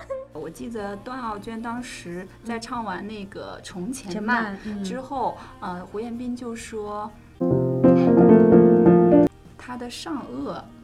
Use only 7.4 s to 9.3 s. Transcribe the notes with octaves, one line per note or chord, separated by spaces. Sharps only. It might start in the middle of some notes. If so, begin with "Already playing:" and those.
Already playing: F3 C4
C3
F3 C4
A#3
F3 A#3
A3
F3 A#3
F3
D4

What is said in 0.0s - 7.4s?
我记得段奥娟当时在唱完那个《从前慢》之后，呃，胡彦斌就说